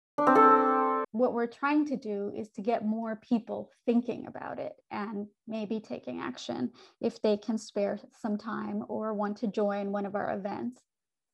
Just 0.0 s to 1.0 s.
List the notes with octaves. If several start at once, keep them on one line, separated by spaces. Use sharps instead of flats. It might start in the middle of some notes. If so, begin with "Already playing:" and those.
D4
C4
A4